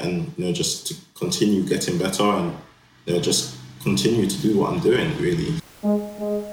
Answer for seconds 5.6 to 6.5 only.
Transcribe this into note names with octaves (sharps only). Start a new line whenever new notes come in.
G#3
G#3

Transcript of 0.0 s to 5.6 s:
and you know just to continue getting better and you know just continue to do what I'm doing, really.